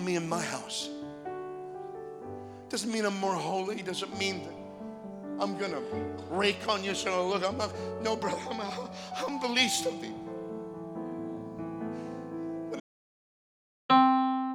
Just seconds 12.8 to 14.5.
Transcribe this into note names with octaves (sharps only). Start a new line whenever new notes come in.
C4